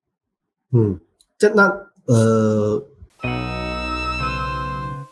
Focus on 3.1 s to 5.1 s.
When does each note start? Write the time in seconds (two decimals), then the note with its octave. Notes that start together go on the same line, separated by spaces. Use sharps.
3.24 B1 D#4 D#5 F#5 E6
4.20 C#3 B4 C5 C6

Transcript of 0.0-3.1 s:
嗯，这那呃